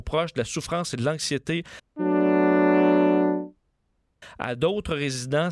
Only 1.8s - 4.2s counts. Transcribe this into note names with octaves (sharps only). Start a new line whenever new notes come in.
F#3 A3 B3 D4